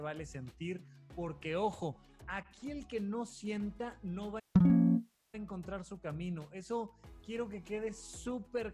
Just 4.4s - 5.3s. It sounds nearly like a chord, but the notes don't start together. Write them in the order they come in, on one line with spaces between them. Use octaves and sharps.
F#3 F3 C#4 A#3